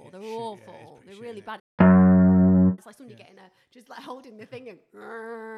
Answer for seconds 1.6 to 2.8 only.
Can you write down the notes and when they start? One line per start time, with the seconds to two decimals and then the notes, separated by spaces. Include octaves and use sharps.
1.80 F#2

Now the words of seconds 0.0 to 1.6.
Yeah, They're shit, awful. pretty They're shit, really bad.